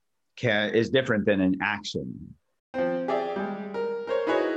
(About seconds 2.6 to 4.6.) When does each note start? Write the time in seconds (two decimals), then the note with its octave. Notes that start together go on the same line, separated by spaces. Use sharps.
2.74 F3 C4
3.08 G4 G#4 D5 E5
3.36 G3 G#3
3.74 A#4
4.07 A#4 C5 C#5
4.27 D#4 E4 F#4 G#4 B4 C#5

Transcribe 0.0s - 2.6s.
can is different than an action